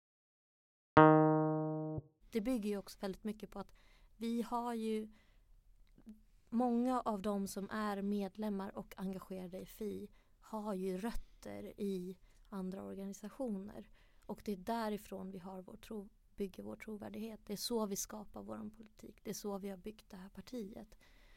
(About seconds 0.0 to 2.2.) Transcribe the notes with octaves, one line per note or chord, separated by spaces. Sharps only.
D#3